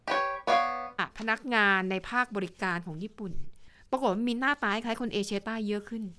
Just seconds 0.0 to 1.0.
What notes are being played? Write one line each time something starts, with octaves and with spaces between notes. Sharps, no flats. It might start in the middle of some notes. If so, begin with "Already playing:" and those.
G4 B4 C#5
B3 C#5 D5 F5